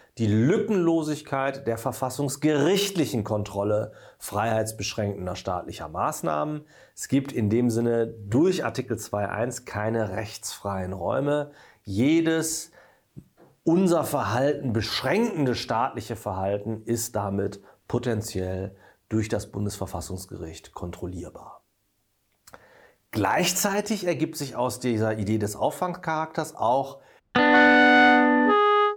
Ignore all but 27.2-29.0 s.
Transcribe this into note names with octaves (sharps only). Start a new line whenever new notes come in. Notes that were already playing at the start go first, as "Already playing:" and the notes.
B3 D4
F#5
G#4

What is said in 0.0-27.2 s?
die Lückenlosigkeit der verfassungsgerichtlichen Kontrolle freiheitsbeschränkender staatlicher Maßnahmen. Es gibt in dem Sinne durch Artikel 2.1 keine rechtsfreien Räume. Jedes unser Verhalten beschränkende staatliche Verhalten ist damit potenziell durch das Bundesverfassungsgericht kontrollierbar. Gleichzeitig ergibt sich aus dieser Idee des Auffangcharakters auch